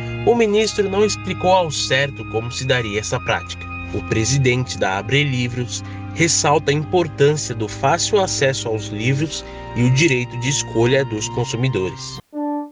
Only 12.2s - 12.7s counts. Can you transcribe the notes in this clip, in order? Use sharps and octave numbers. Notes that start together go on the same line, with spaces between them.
D4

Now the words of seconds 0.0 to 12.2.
O ministro não explicou ao certo como se daria essa prática. O presidente da Abre Livros ressalta a importância do fácil acesso aos livros e o direito de escolha dos consumidores.